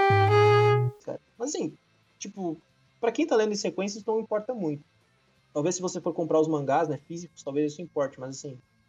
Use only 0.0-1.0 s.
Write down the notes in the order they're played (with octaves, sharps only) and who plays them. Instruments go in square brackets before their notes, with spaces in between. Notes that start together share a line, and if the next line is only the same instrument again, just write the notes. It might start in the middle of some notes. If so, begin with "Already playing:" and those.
Already playing: [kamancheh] G4
[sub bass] G#2
[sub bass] A2 [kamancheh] G#4
[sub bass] A#2
B2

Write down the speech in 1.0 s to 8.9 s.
cara. Mas assim, tipo, para quem tá lendo em sequência, isso não importa muito. Talvez se você for comprar os mangás, né, físicos, talvez isso importe, mas assim,